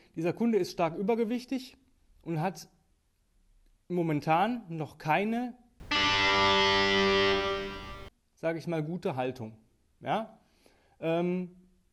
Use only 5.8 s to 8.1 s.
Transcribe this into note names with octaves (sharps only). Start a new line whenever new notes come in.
G3 D4